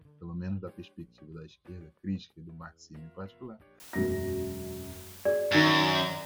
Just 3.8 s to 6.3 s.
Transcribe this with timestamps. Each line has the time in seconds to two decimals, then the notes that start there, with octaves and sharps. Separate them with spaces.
3.93 E1 F#2 A#6
5.25 G#4 D5
5.52 F#2 D#3 D#4 E7